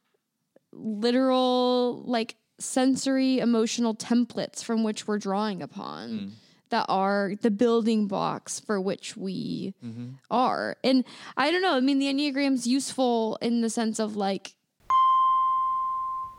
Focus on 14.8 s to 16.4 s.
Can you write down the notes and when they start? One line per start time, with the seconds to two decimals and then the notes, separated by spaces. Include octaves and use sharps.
14.90 C6